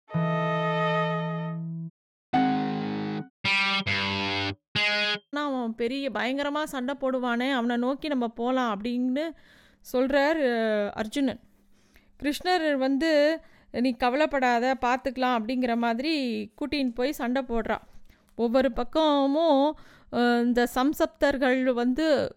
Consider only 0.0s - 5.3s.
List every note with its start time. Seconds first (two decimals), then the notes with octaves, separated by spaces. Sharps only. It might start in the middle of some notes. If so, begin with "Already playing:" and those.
0.14 E3 A4 D#5
2.34 D#3 G#3 C4 F#5
3.45 G3
3.87 G2
4.76 G#3